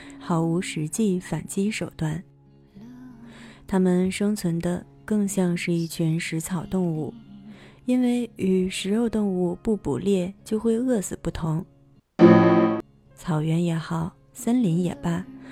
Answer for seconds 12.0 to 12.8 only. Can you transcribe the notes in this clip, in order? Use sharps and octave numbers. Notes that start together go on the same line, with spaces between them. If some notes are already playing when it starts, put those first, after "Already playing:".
A1 A2 F3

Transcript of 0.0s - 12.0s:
毫无实际反击手段。它们生存的更像是一群食草动物。因为与食肉动物不捕猎就会饿死不同，